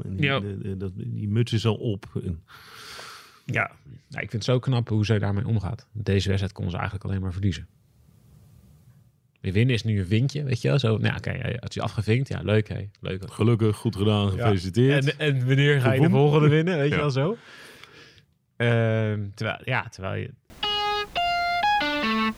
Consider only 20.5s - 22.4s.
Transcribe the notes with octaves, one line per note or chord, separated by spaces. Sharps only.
G#4
F5
G#5
D4
A3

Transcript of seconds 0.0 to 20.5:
En die, Ja. de- die muts is al op. En, Ja, nou, ik vind het zo knap hoe zij daarmee omgaat. Deze wedstrijd kon ze eigenlijk alleen maar verliezen. Weer winnen is nu een windje, weet je wel. Zo, nou, oké, ja, had je afgevinkt. Ja, leuk, hé. Leuk. gelukkig, goed gedaan, gefeliciteerd. En, en wanneer ga je de volgende winnen, weet je wel zo? Ehm, terwijl, ja, terwijl je...